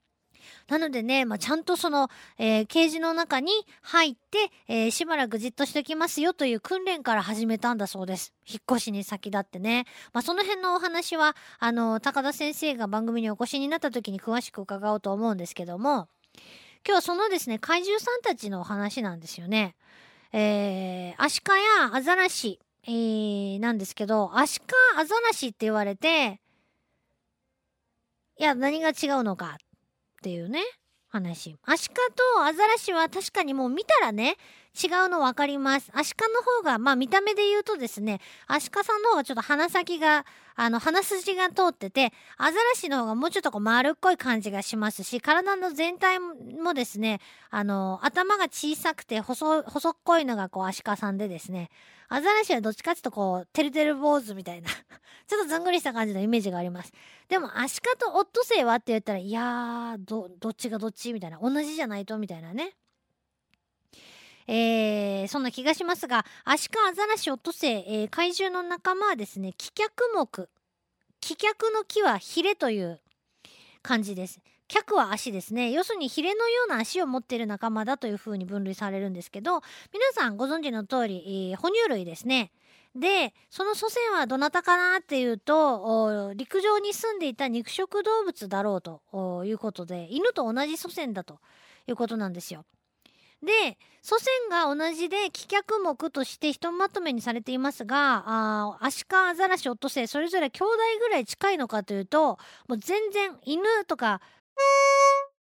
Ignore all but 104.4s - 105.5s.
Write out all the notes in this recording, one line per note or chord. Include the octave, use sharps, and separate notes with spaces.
C#5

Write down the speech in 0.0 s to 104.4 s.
なのでね、まあ、ちゃんとその、えー、ケージの中に入って、えー、しばらくじっとしておきますよという訓練から始めたんだそうです。引っ越しに先立ってね。まあ、その辺のお話は、あの、高田先生が番組にお越しになった時に詳しく伺おうと思うんですけども、今日はそのですね、怪獣さんたちのお話なんですよね。えー、アシカやアザラシ、えー、なんですけど、アシカ、アザラシって言われて、いや、何が違うのかっていうね、話。アシカとアザラシは確かにもう見たらね、違うの分かります。アシカの方が、まあ見た目で言うとですね、アシカさんの方がちょっと鼻先が、あの、鼻筋が通ってて、アザラシの方がもうちょっとこう丸っこい感じがしますし、体の全体もですね、あの、頭が小さくて細、細っこいのがこうアシカさんでですね、アザラシはどっちかっていうとこう、てるてる坊主みたいなちょっとずんぐりした感じのイメージがあります。でも、アシカとオットセイはって言ったら、いやー、ど、どっちがどっちみたいな。同じじゃないとみたいなね。えー、そんな気がしますが、アシカ、アザラシ、オットセイ、えー、怪獣の仲間はですね、気脚目。気脚の木はヒレという感じです。脚は足ですね。要するにヒレのような足を持っている仲間だというふうに分類されるんですけど、皆さんご存知の通り、えー、哺乳類ですね。で、その祖先はどなたかなっていうと、陸上に住んでいた肉食動物だろうということで、犬と同じ祖先だということなんですよ。で、祖先が同じで棄却目としてひとまとめにされていますが、あアシカ、アザラシ、オットセイ、それぞれ兄弟ぐらい近いのかというと、もう全然犬とか